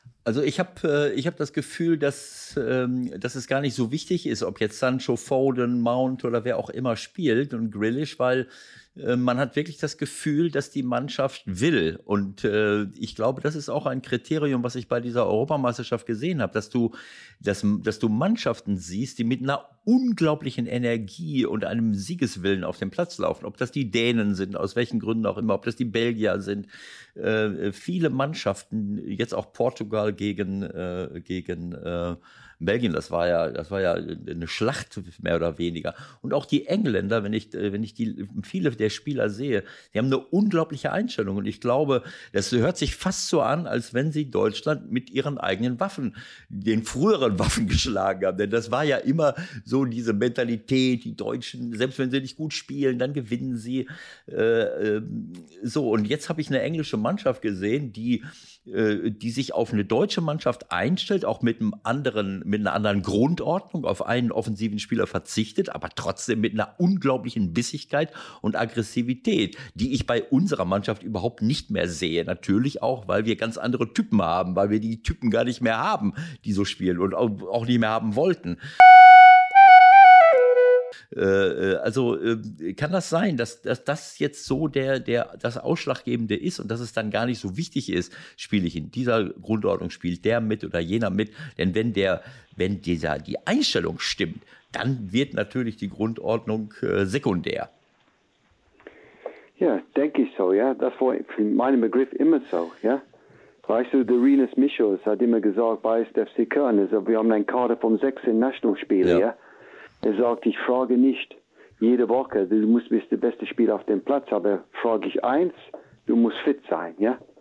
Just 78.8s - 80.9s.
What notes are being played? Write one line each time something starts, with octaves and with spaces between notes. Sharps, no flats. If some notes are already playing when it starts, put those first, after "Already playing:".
Already playing: F#5
G5
F#5
F#5
G5
F#5
E5
C5
B4
B4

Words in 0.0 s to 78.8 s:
Also ich habe äh, ich hab das Gefühl, dass, ähm, dass es gar nicht so wichtig ist, ob jetzt Sancho, Foden, Mount oder wer auch immer spielt und Grillish, weil man hat wirklich das Gefühl, dass die Mannschaft will. Und äh, ich glaube, das ist auch ein Kriterium, was ich bei dieser Europameisterschaft gesehen habe, dass du, dass, dass du Mannschaften siehst, die mit einer unglaublichen Energie und einem Siegeswillen auf dem Platz laufen. Ob das die Dänen sind, aus welchen Gründen auch immer, ob das die Belgier sind. Äh, viele Mannschaften, jetzt auch Portugal gegen, äh, gegen äh, Belgien, das war ja, das war ja eine Schlacht mehr oder weniger. Und auch die Engländer, wenn ich, wenn ich die, viele der Spieler sehe, die haben eine unglaubliche Einstellung. Und ich glaube, das hört sich fast so an, als wenn sie Deutschland mit ihren eigenen Waffen, den früheren Waffen geschlagen haben. Denn das war ja immer so diese Mentalität, die Deutschen, selbst wenn sie nicht gut spielen, dann gewinnen sie. Äh, äh, so, und jetzt habe ich eine englische Mannschaft gesehen, die äh, die sich auf eine deutsche Mannschaft einstellt, auch mit einem anderen, mit einer anderen Grundordnung, auf einen offensiven Spieler verzichtet, aber trotzdem mit einer unglaublichen Bissigkeit und Aggressivität, die ich bei unserer Mannschaft überhaupt nicht mehr sehe. Natürlich auch, weil wir ganz andere Typen haben, weil wir die Typen gar nicht mehr haben, die so spielen und auch nicht mehr haben wollten.